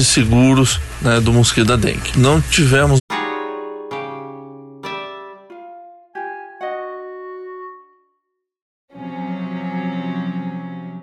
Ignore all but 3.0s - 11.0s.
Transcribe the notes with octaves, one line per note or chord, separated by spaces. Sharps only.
G3 D#4 F4 F#4 G#4 C#5
C#3 G4
G3 D5 E5
F4 F5
F4 G4 G#5
D4 F#4 D#5 F#5
C3 F3 F#3 C#4